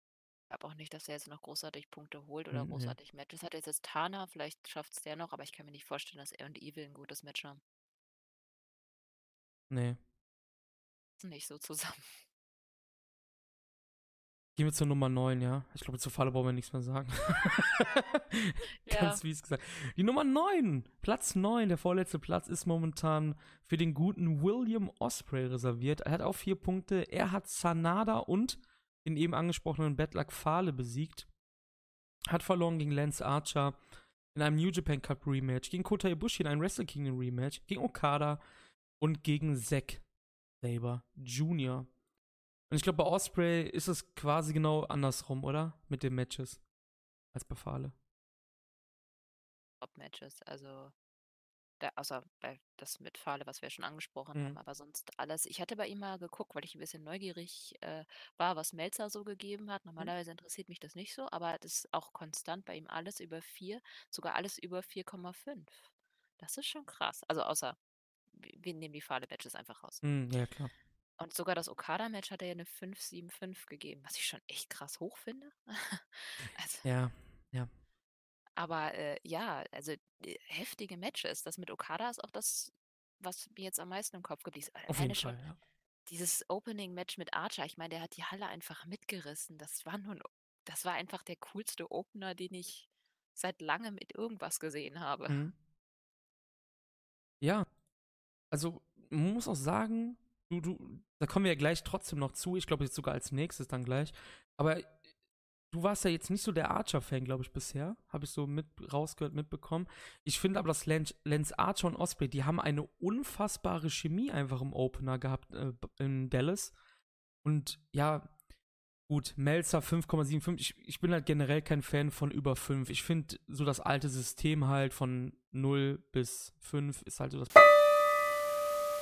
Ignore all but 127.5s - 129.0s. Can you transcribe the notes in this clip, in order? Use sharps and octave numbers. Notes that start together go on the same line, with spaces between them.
D5 D#6 B6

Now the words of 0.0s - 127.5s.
Ich glaube auch nicht, dass er jetzt noch großartig Punkte holt oder Mhm. großartig Matches hat. Jetzt ist Tana, vielleicht schafft es der noch, aber ich kann mir nicht vorstellen, dass er und Evil ein gutes Match haben. Nee. Nicht so zusammen. Gehen wir zur Nummer 9, ja. Ich glaube, zur Falle brauchen wir nichts mehr sagen. Ja. Ganz fies gesagt. Die Nummer 9, Platz 9, der vorletzte Platz ist momentan für den guten William Osprey reserviert. Er hat auch vier Punkte. Er hat Sanada und den eben angesprochenen Bedlack Fale besiegt. Hat verloren gegen Lance Archer in einem New Japan Cup Rematch, gegen Kota Ibushi in einem Wrestle Kingdom Rematch, gegen Okada und gegen Zack Saber Jr. Und ich glaube, bei Osprey ist es quasi genau andersrum, oder? Mit den Matches. Als bei Fale. Top-Matches. Also, da, außer bei das mit Fahle, was wir schon angesprochen Mhm. haben, aber sonst alles. Ich hatte bei ihm mal geguckt, weil ich ein bisschen neugierig äh, war, was Melzer so gegeben hat. Normalerweise interessiert mich das nicht so, aber das ist auch konstant bei ihm alles über 4, sogar alles über 4,5. Das ist schon krass. Also außer, wir nehmen die Fahle-Matches einfach raus. Mhm, ja, klar. Und sogar das Okada-Match hat er ja eine 5,75 gegeben, was ich schon echt krass hoch finde. also, Ja, ja. Aber äh, ja, also äh, heftige Matches. Das mit Okada ist auch das, was mir jetzt am meisten im Kopf geblieben ist. Auf jeden schon Fall, ja. dieses Opening-Match mit Archer. Ich meine, der hat die Halle einfach mitgerissen. Das war nun, das war einfach der coolste Opener, den ich seit langem mit irgendwas gesehen habe. Mhm. Ja. Also, man muss auch sagen, du, du, da kommen wir ja gleich trotzdem noch zu. Ich glaube, jetzt sogar als nächstes dann gleich. Aber du warst ja jetzt nicht so der Archer-Fan, glaube ich, bisher. Habe ich so mit rausgehört, mitbekommen. Ich finde aber, dass Lance, Lance Archer und Osprey, die haben eine unfassbare Chemie einfach im Opener gehabt äh, in Dallas. Und ja, gut, Melzer 5,75. Ich, ich bin halt generell kein Fan von über 5. Ich finde so das alte System halt von 0 bis 5 ist halt so das